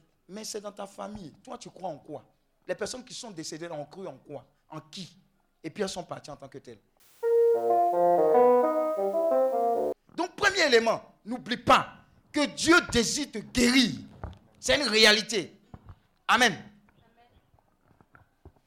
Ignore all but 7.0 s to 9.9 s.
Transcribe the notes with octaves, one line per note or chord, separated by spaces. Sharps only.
A#4
A#2
F4
F3
D#3
B3
D#4
G3
E4
C4
A#3
D2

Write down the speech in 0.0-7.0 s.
mais c'est dans ta famille. Toi, tu crois en quoi? Les personnes qui sont décédées ont cru en quoi? En qui? Et puis elles sont parties en tant que telles.